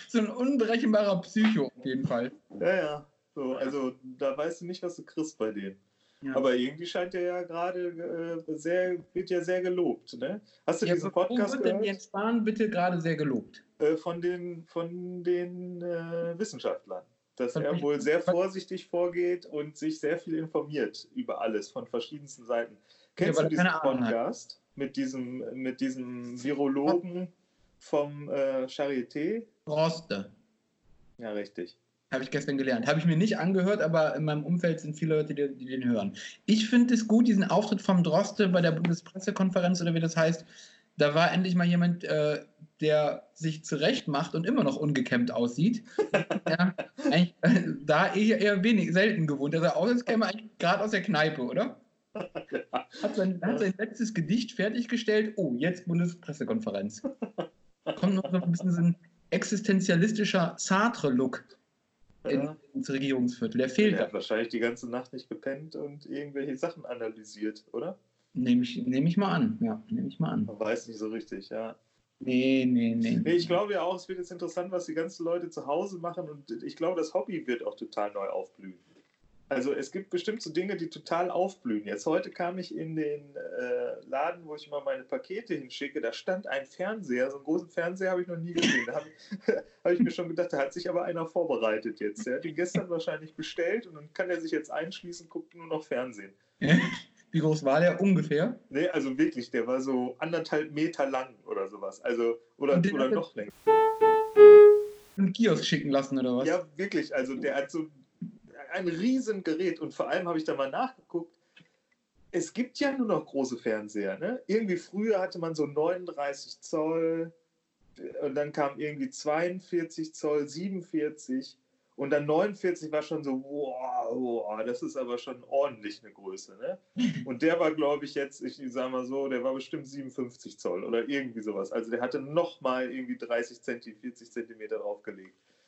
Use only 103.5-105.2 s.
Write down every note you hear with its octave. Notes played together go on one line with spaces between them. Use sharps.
A4
A4
G#4